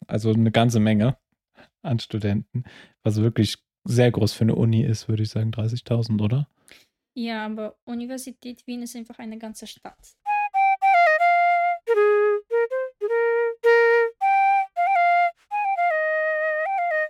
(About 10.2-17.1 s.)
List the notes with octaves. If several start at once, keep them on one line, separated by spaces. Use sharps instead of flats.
G#5
G5
G5
F5
D#5
F5
A#4
G#4
A#4
C5
G#4
A#4
A#4
G5
F5
G5
F5
G#5
G5
F5
D#5
G5
F5
D#5